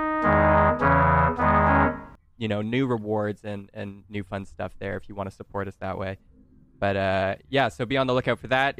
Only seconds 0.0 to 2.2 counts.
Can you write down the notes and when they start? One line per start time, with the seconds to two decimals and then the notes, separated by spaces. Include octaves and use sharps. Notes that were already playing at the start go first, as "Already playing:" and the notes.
Already playing: D#4
0.23 E2 D#3 G#3
0.81 E2 C#3 E3 C#4
1.38 E2 D#3 G#3 B3
1.67 C#4